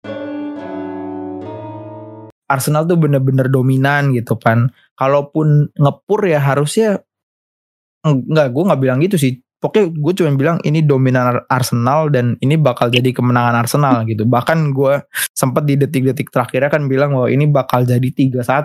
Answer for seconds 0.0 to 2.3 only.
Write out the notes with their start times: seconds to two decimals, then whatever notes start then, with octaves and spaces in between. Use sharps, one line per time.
0.04 D4 E4 G4 G#4 C#5
0.56 G2 F#3 D4 E4
1.41 A2 D#4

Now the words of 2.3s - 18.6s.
Arsenal tuh bener-bener dominan gitu kan kalaupun ngepur ya harusnya enggak gue nggak bilang gitu sih pokoknya gue cuma bilang ini dominan Ar- Arsenal dan ini bakal jadi kemenangan Arsenal gitu. Bahkan gue sempat di detik-detik terakhirnya kan bilang bahwa ini bakal jadi 3-1